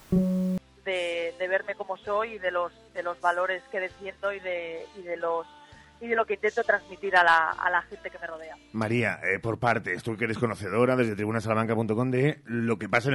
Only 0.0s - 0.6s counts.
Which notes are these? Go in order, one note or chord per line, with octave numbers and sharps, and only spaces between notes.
F#3